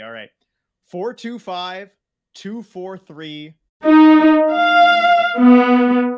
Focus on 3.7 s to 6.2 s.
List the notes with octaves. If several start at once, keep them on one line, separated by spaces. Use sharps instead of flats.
D#4
F5
B3